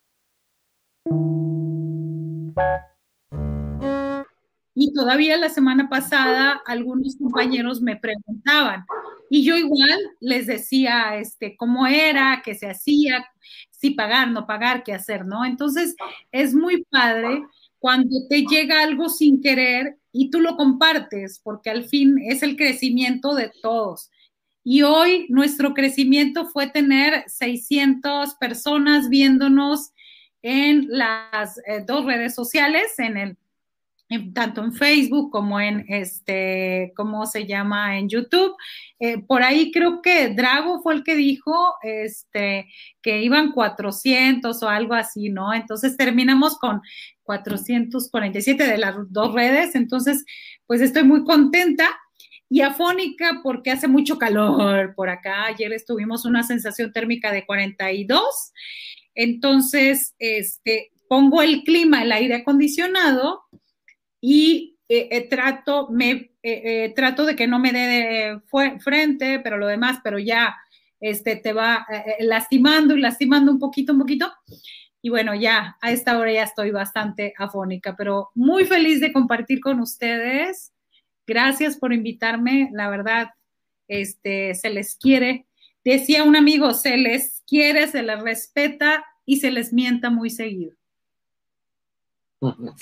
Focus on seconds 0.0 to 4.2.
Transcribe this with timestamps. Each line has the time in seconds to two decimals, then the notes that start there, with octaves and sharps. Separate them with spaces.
1.06 D#3 E4
2.57 D2 C#5 F#5 A5 G#6
3.32 D2
3.81 C#4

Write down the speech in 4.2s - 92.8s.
y todavía la semana pasada algunos compañeros me preguntaban y yo igual les decía este cómo era, qué se hacía, si pagar, no pagar, qué hacer, ¿no? Entonces es muy padre cuando te llega algo sin querer y tú lo compartes, porque al fin es el crecimiento de todos. Y hoy nuestro crecimiento fue tener 600 personas viéndonos en las eh, dos redes sociales, en el tanto en Facebook como en este, ¿cómo se llama? En YouTube. Eh, por ahí creo que Drago fue el que dijo este, que iban 400 o algo así, ¿no? Entonces terminamos con 447 de las dos redes. Entonces, pues estoy muy contenta y afónica porque hace mucho calor por acá. Ayer estuvimos una sensación térmica de 42. Entonces, este, pongo el clima, el aire acondicionado y eh, eh, trato, me, eh, trato de que no me dé frente, pero lo demás, pero ya este, te va lastimando y lastimando un poquito, un poquito. Y bueno, ya a esta hora ya estoy bastante afónica, pero muy feliz de compartir con ustedes Gracias por invitarme, la verdad, este, se les quiere. decía un amigo, se les quiere, se les respeta y se les mienta muy seguido.